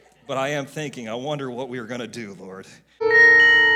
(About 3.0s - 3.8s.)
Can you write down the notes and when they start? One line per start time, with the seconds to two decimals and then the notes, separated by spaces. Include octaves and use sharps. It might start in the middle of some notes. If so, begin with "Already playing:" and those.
Already playing: A4 A#4
3.11 A#6
3.40 F#7